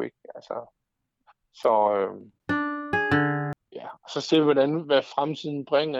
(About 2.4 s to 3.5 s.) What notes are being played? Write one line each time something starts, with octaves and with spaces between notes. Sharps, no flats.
D4
G#4
D3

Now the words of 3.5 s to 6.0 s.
ja, så ser vi, hvordan, hvad fremtiden bringer.